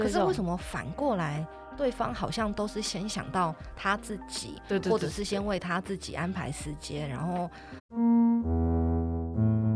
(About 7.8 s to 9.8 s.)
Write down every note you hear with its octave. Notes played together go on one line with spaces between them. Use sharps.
A#3
E2
A2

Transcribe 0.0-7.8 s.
可是为什么反过来，对方好像都是先想到他自己，或者是先为他自己安排时间，然后。